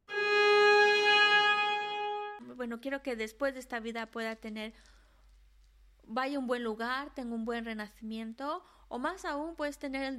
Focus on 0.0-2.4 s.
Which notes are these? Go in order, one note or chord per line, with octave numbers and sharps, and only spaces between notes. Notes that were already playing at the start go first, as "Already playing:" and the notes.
G#4 G#5